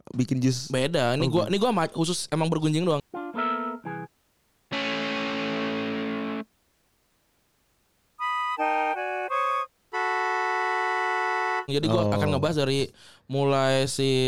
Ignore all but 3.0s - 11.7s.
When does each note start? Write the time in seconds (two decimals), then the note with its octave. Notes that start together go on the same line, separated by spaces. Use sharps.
3.14 D4 F4
3.34 A#3 B3 A4 A#4 E5
3.84 C2 E3 G#4
4.73 A3 C#4
8.18 B5 D#6
8.58 D#4 A#4 G5 A5
8.96 F#4 D5 G#5
9.30 C5 C#5 C#6 D#6
9.93 F#4 A4 B5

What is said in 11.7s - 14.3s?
Jadi gua Oh. akan ngebahas dari mulai si